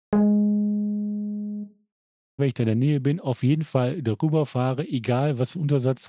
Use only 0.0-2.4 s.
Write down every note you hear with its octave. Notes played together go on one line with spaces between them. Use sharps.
G#3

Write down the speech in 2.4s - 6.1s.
wenn ich da in der Nähe bin, auf jeden Fall darüber fahre, egal was für Untersatz,